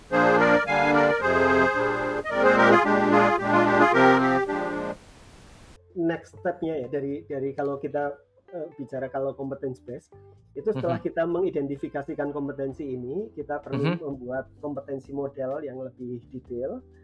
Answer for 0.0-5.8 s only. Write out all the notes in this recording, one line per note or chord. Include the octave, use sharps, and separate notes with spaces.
A#2 F3 A#3 D4 G#4 C5
A#4 D5
D3 G3 A#3 D4 F5 G#5
A#4 D5
A#4
F2 C3 F3 G#4 C5
A#2 G3 D4
D#5
A#2 G#3 C4 A#4 D5
G#4 C5
G4 A#4
F4 G#4
A#2 G#3 D4 G4
F4 G#4
A#2 G#3 D4 G4
F4
G4
F4 G#4
C3 F3 C4 G4 A#4
G4
A#2 F3 G#3 D4 G4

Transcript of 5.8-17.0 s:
next stepnya ya dari dari kalau kita uh, bicara kalau competence base itu setelah mm-hmm. kita mengidentifikasikan kompetensi ini kita perlu mm-hmm. membuat kompetensi model yang lebih detail